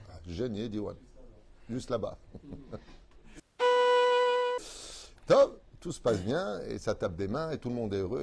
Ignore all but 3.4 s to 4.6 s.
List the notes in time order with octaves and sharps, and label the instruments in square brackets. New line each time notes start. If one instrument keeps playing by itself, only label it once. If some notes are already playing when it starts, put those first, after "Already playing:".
[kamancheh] B4